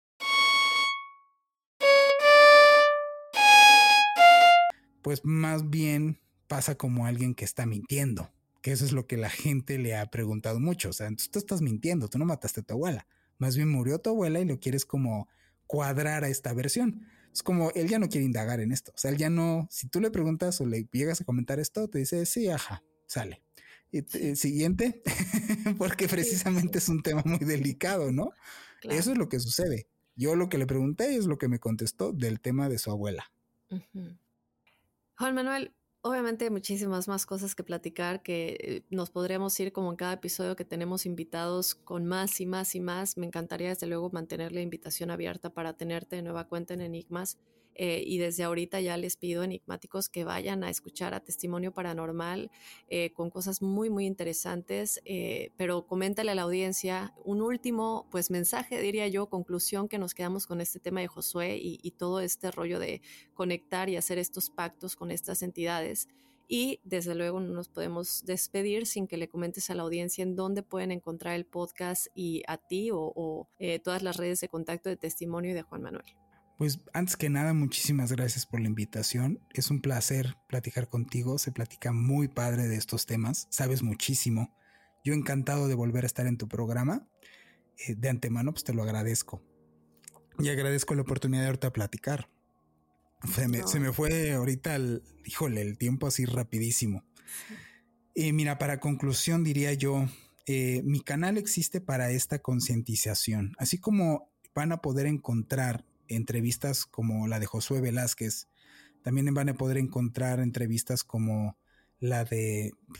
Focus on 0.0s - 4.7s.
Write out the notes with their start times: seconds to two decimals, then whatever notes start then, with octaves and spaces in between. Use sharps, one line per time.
0.25 C#6
1.82 C#5
2.22 D5
3.38 G#5
4.18 F5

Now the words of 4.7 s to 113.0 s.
pues más bien pasa como alguien que está mintiendo, que eso es lo que la gente le ha preguntado mucho. O sea, entonces tú estás mintiendo, tú no mataste a tu abuela. Más bien murió tu abuela y lo quieres como cuadrar a esta versión. Es como él ya no quiere indagar en esto. O sea, él ya no, si tú le preguntas o le llegas a comentar esto, te dice, sí, ajá, sale. Y eh, siguiente, porque precisamente es un tema muy delicado, ¿no? Eso es lo que sucede. Yo lo que le pregunté es lo que me contestó del tema de su abuela. Juan Manuel, obviamente muchísimas más cosas que platicar que eh, nos podríamos ir como en cada episodio que tenemos invitados con más y más y más. Me encantaría desde luego mantener la invitación abierta para tenerte de nueva cuenta en Enigmas. Eh, y desde ahorita ya les pido enigmáticos que vayan a escuchar a Testimonio Paranormal eh, con cosas muy, muy interesantes, eh, pero coméntale a la audiencia un último, pues, mensaje, diría yo, conclusión que nos quedamos con este tema de Josué y, todo este rollo de conectar y hacer estos pactos con estas entidades. Y desde luego no nos podemos despedir sin que le comentes a la audiencia en dónde pueden encontrar el podcast y a ti o, todas las redes de contacto de testimonio de Juan Manuel. Pues antes que nada, muchísimas gracias por la invitación. Es un placer platicar contigo. Se platica muy padre de estos temas. Sabes muchísimo. Yo encantado de volver a estar en tu programa. Eh, de antemano, pues te lo agradezco. Y agradezco la oportunidad de ahorita platicar. Se me, fue ahorita el, híjole, el tiempo así rapidísimo. Y mira, para conclusión diría yo, eh, mi canal existe para esta concientización. Así como van a poder encontrar entrevistas como la de Josué Velázquez. También van a poder encontrar entrevistas como la de